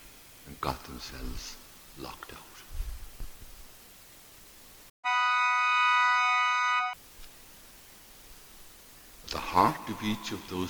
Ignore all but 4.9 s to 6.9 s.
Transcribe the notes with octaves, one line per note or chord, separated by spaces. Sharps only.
F#5 B5 D#6